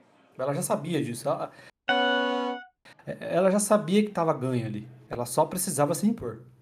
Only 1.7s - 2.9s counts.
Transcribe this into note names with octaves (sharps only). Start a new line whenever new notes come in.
B3 C#4 F#5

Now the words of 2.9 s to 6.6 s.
ela já sabia que estava ganha ali. Ela só precisava se impor,